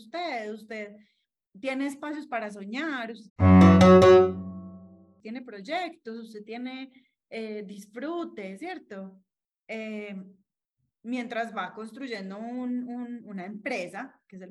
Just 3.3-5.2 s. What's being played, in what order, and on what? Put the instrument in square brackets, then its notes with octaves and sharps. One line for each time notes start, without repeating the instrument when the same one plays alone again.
[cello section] F#2
[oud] E3
F#3
F#3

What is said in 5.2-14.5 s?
tiene proyectos, usted tiene eh, disfrute, ¿cierto? Eh, mientras va construyendo un, una empresa, que es el